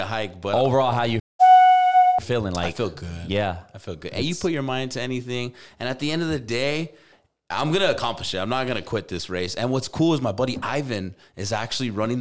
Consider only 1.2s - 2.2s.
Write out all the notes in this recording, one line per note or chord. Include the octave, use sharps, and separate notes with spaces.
F#5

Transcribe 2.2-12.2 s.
feeling? Like I feel good. Yeah. I feel good. And you put your mind to anything, and at the end of the day, I'm gonna accomplish it. I'm not gonna quit this race. And what's cool is my buddy Ivan is actually running